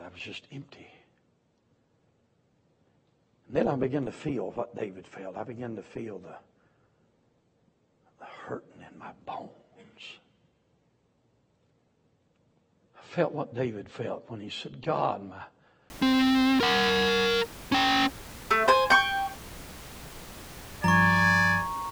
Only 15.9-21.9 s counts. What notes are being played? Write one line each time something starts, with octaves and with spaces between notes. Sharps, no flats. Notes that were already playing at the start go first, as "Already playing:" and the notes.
C4
A#4 F#5
C#4 G5
A3
C5 G#5
G5 C#6
G2 F3 D5 G#5 A#5 C#6